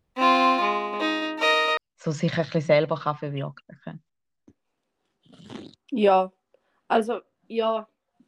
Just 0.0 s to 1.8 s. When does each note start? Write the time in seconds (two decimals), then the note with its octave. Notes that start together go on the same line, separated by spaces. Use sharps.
0.16 C4 F4
0.61 G#3
1.00 D#4
1.38 A#4 D#5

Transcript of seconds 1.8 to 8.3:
so sich ein bisschen selber kann verwirklichen kann. Ja, also ja,